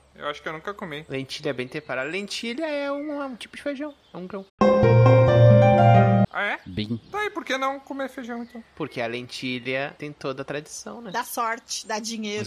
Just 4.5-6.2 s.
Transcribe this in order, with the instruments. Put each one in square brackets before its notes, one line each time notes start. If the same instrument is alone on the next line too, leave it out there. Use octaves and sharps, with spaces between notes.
[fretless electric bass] G#3 [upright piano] C5
[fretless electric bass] A#2 [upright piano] A#4
[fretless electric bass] C4 [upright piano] C5
[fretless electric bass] A#2 [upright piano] D5
[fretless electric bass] G#3
[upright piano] G5
[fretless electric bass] A#2
[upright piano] F5
[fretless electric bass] G3 [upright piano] D#5